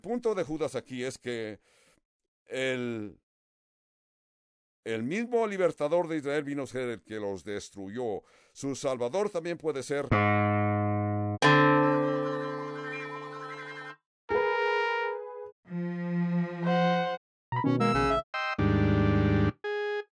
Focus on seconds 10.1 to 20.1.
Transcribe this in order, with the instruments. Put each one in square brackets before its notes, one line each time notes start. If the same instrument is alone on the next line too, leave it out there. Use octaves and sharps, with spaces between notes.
[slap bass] G#2
[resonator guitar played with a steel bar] D3 C4
[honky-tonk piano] G#4 B4 [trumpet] A#4
[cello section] F3
[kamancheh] C5 F#5
[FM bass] B2 [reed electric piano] A#5 B5
[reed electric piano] B2 D#3 [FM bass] C#4
[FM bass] G#3 [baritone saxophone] A#3 [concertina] E6
[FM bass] A#1 [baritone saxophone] C#3
[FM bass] A1 [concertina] E5
[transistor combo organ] D#5 G5 C6 E6
D#2 G#2 G3 D4
G#4